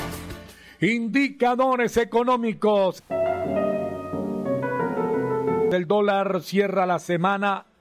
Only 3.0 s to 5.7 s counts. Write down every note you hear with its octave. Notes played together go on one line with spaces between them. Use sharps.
F#2 E5
F5
E5
D3 G3 A#3 C#4
D#5
F#2
D3 G3 A#3 C#4
C3 C#5
B4
F3 G#3 B3 A#4
A4
C3 B4
A4
F3 G#3 B3 A4